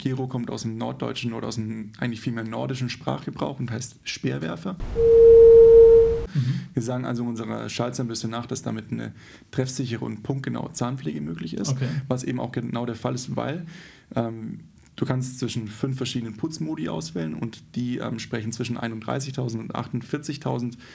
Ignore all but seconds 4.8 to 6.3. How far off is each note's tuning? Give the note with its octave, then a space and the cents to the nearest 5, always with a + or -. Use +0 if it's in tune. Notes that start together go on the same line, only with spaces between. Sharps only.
A#4 -30